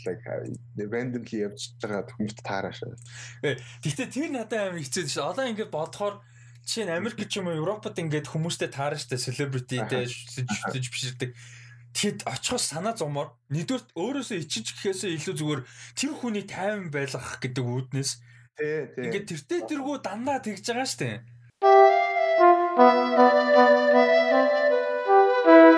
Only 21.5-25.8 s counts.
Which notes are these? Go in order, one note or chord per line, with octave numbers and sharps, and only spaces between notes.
G4 E5
F5
F5
E5
F4
B3 E5
B3 D5
B3
B3 E5
C4 D5
B4
G4
E4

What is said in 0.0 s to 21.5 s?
Like randomly явж байгаа хүмүүст таараашаа. Гэхдээ тэр надад амар хэцүү шүү. Одоо ингээд бодохоор жишээ нь Америк ч юм уу Европод ингээд хүмүүстэй таарна штэ celebrity дээр жүжиж биширдэг. Тэгэд очихоос санаа зомоор нэгдүгээр өөрөөсөө ичиж гэхээсээ илүү зүгээр тэр хүний тайван байлгах гэдэг үүднээс тий тий ингээд тэртээ тэргүү дандаа тэгж байгаа штэ.